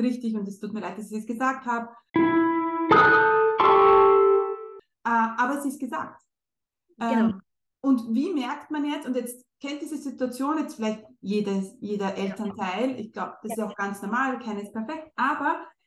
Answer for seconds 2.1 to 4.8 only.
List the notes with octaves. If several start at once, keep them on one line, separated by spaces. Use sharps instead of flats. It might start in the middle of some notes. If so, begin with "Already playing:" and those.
E4
A4 A5 D#6 F#6 G6
G4 A4 A5 C6 C#6